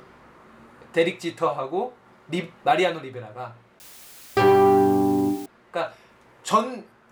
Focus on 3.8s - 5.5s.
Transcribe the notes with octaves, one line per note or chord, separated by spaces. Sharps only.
G2 B2 G4